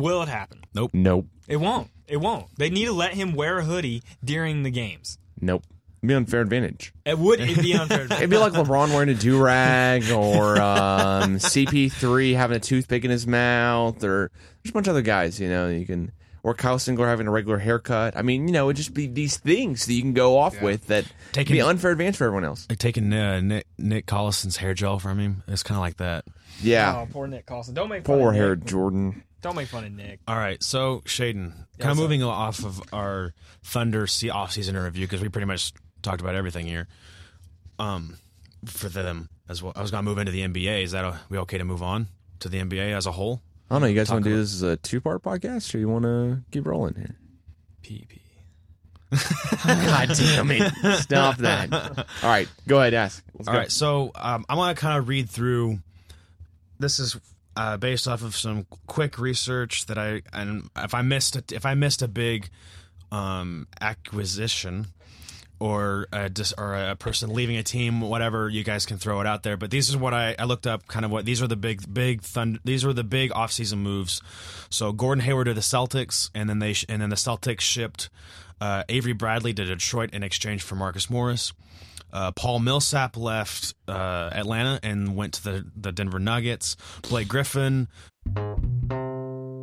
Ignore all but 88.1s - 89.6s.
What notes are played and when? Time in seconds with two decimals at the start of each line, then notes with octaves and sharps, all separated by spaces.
88.26 G2
88.36 G#2
88.57 C3
88.63 B2
88.83 B2
88.90 C3